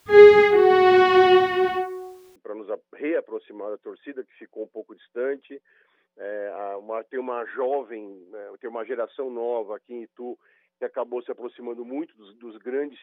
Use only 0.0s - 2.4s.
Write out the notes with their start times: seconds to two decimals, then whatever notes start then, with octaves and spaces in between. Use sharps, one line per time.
0.11 G#4
0.52 F#4